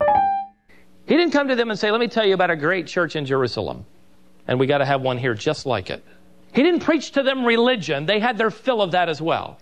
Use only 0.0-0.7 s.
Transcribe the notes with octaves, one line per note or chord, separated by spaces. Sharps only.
D5
G#5
G5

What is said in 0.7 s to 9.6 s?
He didn't come to them and say, Let me tell you about a great church in Jerusalem, and we got to have one here just like it. He didn't preach to them religion. They had their fill of that as well.